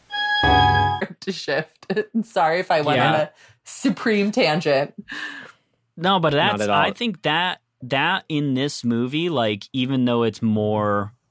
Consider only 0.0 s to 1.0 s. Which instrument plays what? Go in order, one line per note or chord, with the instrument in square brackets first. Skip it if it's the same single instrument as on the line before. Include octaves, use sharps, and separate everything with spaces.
[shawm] G#5 [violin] G#6
[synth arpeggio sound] D2 G2 C#3 [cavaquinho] F#4 G#4 B5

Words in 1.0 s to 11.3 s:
it to shift. Sorry if I went on a supreme tangent. No, but that's. I think that that in this movie, like even though it's more